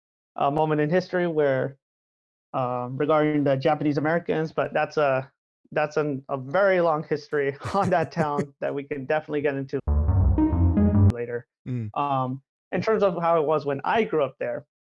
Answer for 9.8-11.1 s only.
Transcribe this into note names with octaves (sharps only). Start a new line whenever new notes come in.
D2
F#2
C2
D#4
F2
G#3
G2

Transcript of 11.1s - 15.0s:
later. Mm. Um, in terms of how it was when I grew up there,